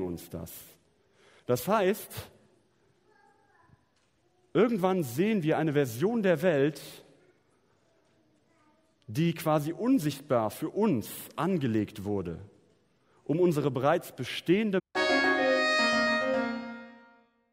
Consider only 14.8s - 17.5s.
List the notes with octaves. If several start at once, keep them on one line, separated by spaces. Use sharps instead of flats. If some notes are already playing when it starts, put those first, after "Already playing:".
D#4 F#4 C#5
C#4 F4
D#4 F#4
C4 D#5
A#3
A#3
A#3
C4
A#3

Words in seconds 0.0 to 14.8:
uns das. Das heißt, irgendwann sehen wir eine Version der Welt, die quasi unsichtbar für uns angelegt wurde, um unsere bereits bestehende